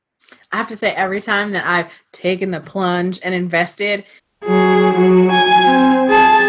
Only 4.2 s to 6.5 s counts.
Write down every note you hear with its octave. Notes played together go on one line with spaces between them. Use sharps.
F#3 G#4
F#3 F#4
G#5
C4
G#4 A5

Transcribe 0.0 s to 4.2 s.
I have to say, every time that I've taken the plunge and invested